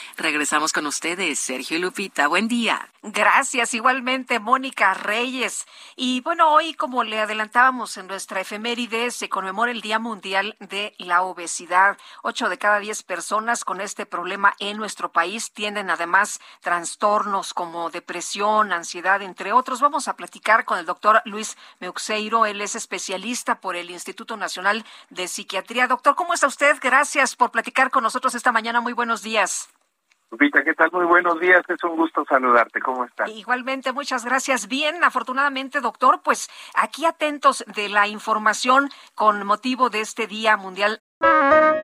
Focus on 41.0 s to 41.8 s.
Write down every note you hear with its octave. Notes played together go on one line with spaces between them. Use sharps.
E4 C#5
D#4
C#4
D#4 D#5
D#4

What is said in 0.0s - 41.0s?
Regresamos con ustedes, Sergio y Lupita. Buen día. Gracias, igualmente, Mónica Reyes. Y bueno, hoy, como le adelantábamos en nuestra efeméride, se conmemora el Día Mundial de la Obesidad. Ocho de cada diez personas con este problema en nuestro país tienen además trastornos como depresión, ansiedad, entre otros. Vamos a platicar con el doctor Luis Meuxeiro. Él es especialista por el Instituto Nacional de Psiquiatría. Doctor, ¿cómo está usted? Gracias por platicar con nosotros esta mañana. Muy buenos días. Lupita, ¿qué tal? Muy buenos días, es un gusto saludarte. ¿Cómo estás? Igualmente, muchas gracias. Bien, afortunadamente, doctor, pues aquí atentos de la información con motivo de este Día Mundial